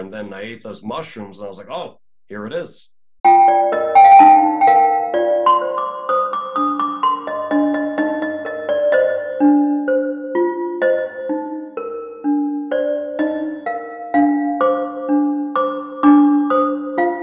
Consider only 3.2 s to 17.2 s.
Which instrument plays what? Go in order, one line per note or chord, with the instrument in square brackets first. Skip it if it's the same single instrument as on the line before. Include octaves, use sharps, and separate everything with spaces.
[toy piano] F4 G5
D5
A#4 D#5
G5
F5
G5
D#4 A5
G5
A#4 F5
F4 D5
C6
C5
D6
C5 D#6
D6
D4 D#6
D6
A#4 C6
D#5
D4 D#5
D#5
D#4 D#5
D#5
A#4 D#5
D5
C5 D#5
D4
C5
F4
C5 D#5
D#4
A#4
D4
C5 D5
D#4 D#5
A#4 F5
D4 F5
C5 D6
D4
C5 D6
D4 D6
C5 D#6
F4 F5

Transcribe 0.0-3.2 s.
And then I ate those mushrooms and I was like, oh, here it is.